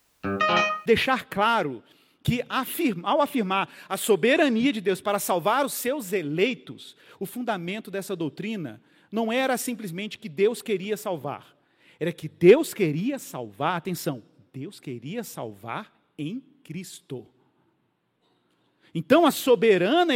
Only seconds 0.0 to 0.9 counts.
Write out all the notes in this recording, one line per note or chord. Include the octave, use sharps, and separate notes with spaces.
G2
D#5
F3 G#3
D#5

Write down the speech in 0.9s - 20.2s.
deixar claro que ao afirmar a soberania de Deus para salvar os seus eleitos, o fundamento dessa doutrina não era simplesmente que Deus queria salvar, era que Deus queria salvar, atenção, Deus queria salvar em Cristo. Então a soberana